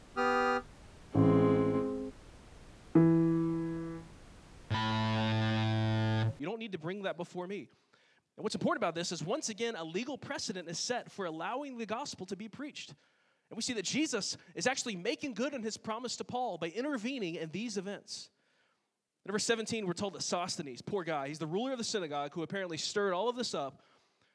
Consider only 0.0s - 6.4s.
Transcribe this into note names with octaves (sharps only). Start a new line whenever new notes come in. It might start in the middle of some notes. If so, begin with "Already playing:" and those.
B3 G4 D#6 F6
A1 G#3 C4
E3
A2 B5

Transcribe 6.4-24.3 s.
You don't need to bring that before me. And what's important about this is once again, a legal precedent is set for allowing the gospel to be preached. And we see that Jesus is actually making good on his promise to Paul by intervening in these events. Verse 17, we're told that Sosthenes, poor guy, he's the ruler of the synagogue who apparently stirred all of this up.